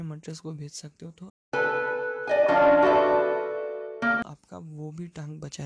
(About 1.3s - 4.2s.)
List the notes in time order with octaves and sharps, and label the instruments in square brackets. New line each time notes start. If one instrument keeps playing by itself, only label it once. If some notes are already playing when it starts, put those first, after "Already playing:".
[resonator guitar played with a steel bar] A4 B4 G#5
D5 D#5 G#5
F3 C#4 D4 F4
F#4 A4 B4 D5 E5
A#3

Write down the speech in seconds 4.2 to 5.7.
आपका वो भी टांग बचा